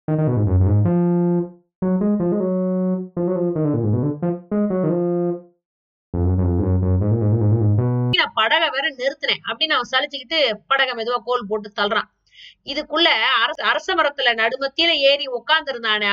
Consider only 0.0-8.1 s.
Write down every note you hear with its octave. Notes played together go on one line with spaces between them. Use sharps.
D#3
D#3
B2
G#2
F#2
F#2
G#2
F3
F#3
G#3
F3
G#3
F#3
F3
F#3
F3
D#3
D3
A#2
G#2
B2
D3
F3
G#3
F#3
D#3
F3
F2
F#2
F#2
F2
G#2
F#2
F#2
G#2
A#2
G#2
A#2
G#2
A#2
G#2
B2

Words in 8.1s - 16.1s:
நான் படகை வேற நிறுத்தினேன் அப்படின்னு அவன் சலிச்சுக்கிட்டு படகை மெதுவா கோல் போட்டு தள்ளுறான். இதுக்குள்ள அரச அரச மரத்துல நடுமத்தியில ஏறி உட்கார்ந்து இருந்தானே